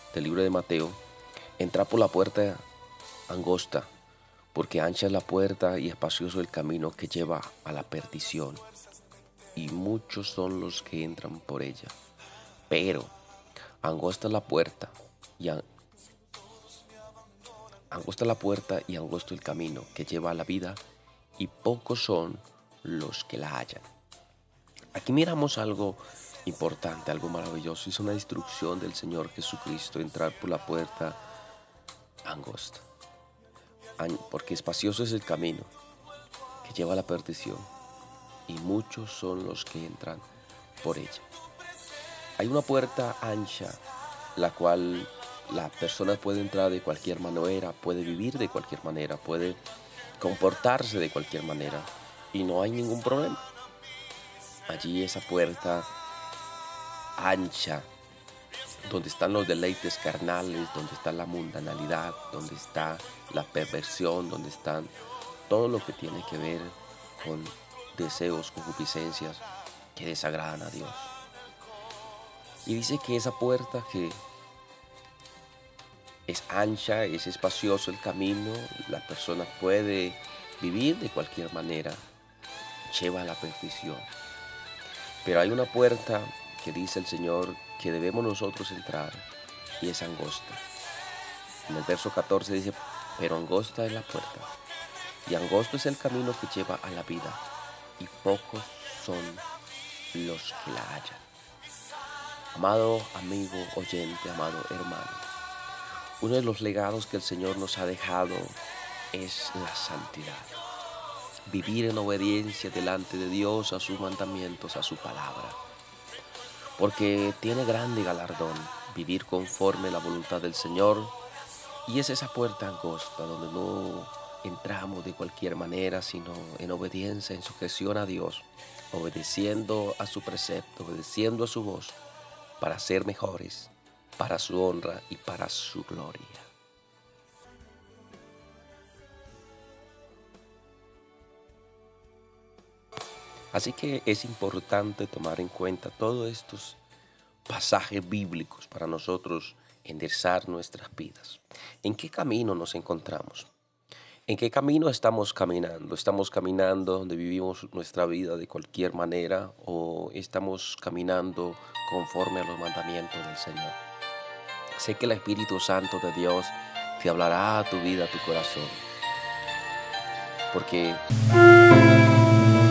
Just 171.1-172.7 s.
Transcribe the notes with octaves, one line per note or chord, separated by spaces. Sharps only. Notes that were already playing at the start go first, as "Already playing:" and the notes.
Already playing: A2 C3
F4
A2 C3 E4
A#2 E4
A2
A#2
A2
A#2